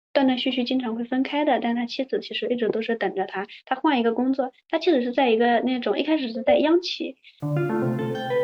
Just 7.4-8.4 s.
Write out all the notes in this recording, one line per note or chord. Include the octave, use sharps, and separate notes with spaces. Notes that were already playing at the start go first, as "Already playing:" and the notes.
D3
F4
A3
C3
A4
G5
B4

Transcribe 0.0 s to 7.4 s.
断断续续经常会分开的，但他妻子其实一直都是等着他，他换一个工作。他妻子是在一个那种一开始是在央企，